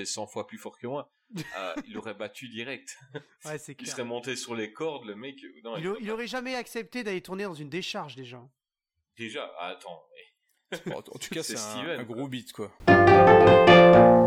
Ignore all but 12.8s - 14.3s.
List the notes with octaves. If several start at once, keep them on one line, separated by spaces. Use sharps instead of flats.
G2 F4
G4
F3
A4
F3
C5
F3 D5
A#2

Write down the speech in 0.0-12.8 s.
est 100 fois plus fort que moi. Euh, il aurait battu direct. ouais, c'est Il serait monté sur les cordes, le mec. Non, Il, il aurait jamais accepté d'aller tourner dans une décharge déjà. Déjà, ah, attends. mais- Bon, en tout cas, C'est c'est un, un gros beat, quoi.